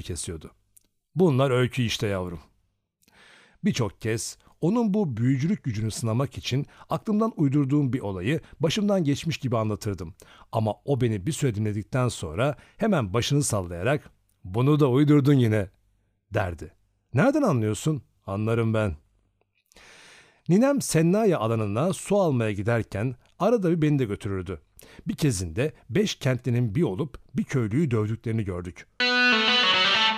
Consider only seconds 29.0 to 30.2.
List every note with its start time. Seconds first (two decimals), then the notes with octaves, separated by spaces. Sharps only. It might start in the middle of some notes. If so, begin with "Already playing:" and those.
Already playing: B3
29.32 A3
29.48 B3
29.63 F#3
29.74 F#3
29.84 G3
29.94 A3